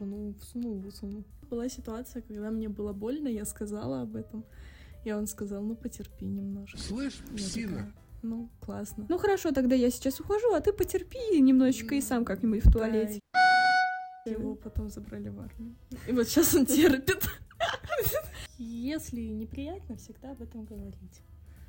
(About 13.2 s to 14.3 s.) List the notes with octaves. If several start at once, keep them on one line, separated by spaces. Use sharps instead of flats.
F#5